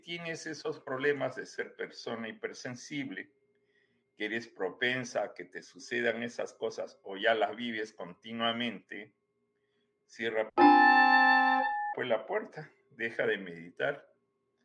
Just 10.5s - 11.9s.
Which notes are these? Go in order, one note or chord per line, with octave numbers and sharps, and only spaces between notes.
C4 D4 F4 G#5 A5 A6